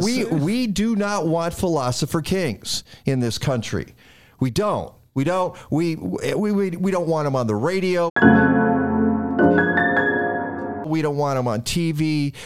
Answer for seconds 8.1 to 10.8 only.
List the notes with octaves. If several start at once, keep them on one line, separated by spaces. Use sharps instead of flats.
G#6
F2 C#3 F#3 A3 F4 F#6
F#2 F3 G#3 D4 F4 F#6
G#6
A6
G#6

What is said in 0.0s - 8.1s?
We we do not want philosopher kings in this country. We don't. We don't. We we we, we don't want them on the radio.